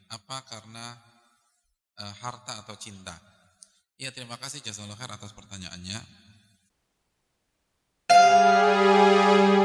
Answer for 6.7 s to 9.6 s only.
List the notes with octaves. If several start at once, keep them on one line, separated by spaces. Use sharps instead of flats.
G3 G#4 F5